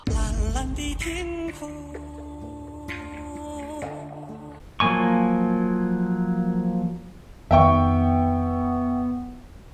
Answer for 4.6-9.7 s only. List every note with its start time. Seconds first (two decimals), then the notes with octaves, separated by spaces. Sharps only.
4.80 F3 F#3 A#3 G#5 C#6
7.51 F2 D#3 B3 E5 G5 C#6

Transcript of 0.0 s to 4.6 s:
蓝蓝的天空，